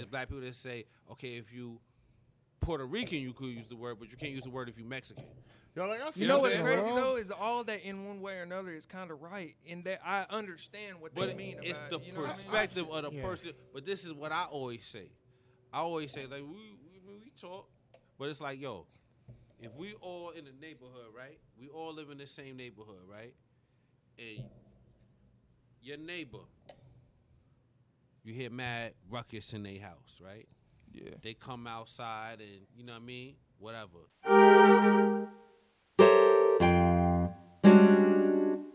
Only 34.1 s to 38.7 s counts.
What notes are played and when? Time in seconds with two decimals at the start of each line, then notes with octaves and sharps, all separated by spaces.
34.26 G#3 G4 A#4 G5
35.99 G4 A4 A#4 C5 C#5 E5
36.60 F2 F4 G5
37.64 G3 G#3 C#4 D4 F#4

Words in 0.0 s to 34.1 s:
It's black people that say okay if you Puerto Rican you could use the word, but you can't use the word if you Mexican. yo, like I see You know what's I'm crazy though is all that in one way or another is kind of right in that I understand what But they mean. it's about the it, you know what I mean? perspective of the Yeah. person. But this is what I always say. I always say like we we, we talk, but it's like yo, if we all in the neighborhood, right? We all live in the same neighborhood, right? And your neighbor, you hear mad ruckus in their house, right? Yeah. They come outside and you know what I mean, whatever.